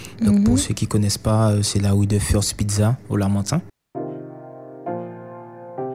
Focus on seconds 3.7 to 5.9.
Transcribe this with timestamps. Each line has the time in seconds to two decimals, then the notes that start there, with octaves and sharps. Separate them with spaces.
3.95 C3 D#3 F4
4.86 A#2 F3 F4
5.78 C3 G4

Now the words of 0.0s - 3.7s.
Donc, pour ceux qui connaissent pas, euh, c'est la rue de First Pizza au Lamentin.